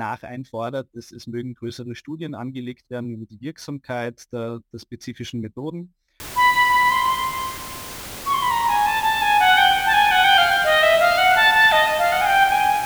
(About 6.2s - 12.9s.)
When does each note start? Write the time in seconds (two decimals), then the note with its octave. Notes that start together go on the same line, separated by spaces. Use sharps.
6.36 B5
6.54 B5
6.72 B5
6.90 C6
7.07 C6
8.26 C#6
8.34 C6
8.42 B5
8.51 A#5
8.69 G#5
8.86 A5
9.04 A5
9.22 G#5
9.40 F#5
9.58 G5
9.86 A5
9.93 G#5
10.11 F#5
10.24 G5
10.38 F5
10.64 D#5
10.83 E5
11.00 F5
11.18 F#5
11.36 A5
11.54 A5
11.72 D#5
11.98 F5
12.12 F#5
12.21 G#5
12.26 G5
12.48 G5
12.52 G#5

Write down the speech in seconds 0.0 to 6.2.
nacheinfordert, dass es mögen größere Studien angelegt werden über die Wirksamkeit der, der spezifischen Methoden,